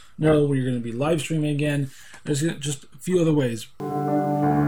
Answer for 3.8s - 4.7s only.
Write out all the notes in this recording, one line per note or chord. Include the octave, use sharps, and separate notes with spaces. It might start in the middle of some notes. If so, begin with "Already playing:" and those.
Already playing: D3 G3
D3
D4
D3
D2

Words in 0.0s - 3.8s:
know when you're going to be live streaming again. There's just a few other ways.